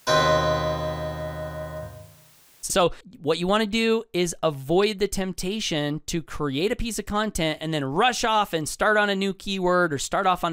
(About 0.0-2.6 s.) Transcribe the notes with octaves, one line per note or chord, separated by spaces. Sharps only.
D#2 B2 C4 B4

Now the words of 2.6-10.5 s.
So, what you want to do is avoid the temptation to create a piece of content and then rush off and start on a new keyword or start off on